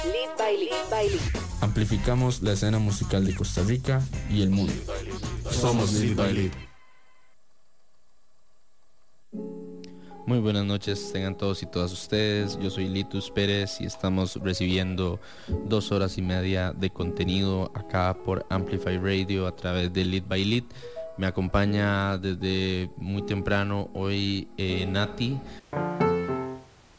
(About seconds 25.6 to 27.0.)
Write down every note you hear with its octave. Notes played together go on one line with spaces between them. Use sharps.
D3 F3
F2 A4
C3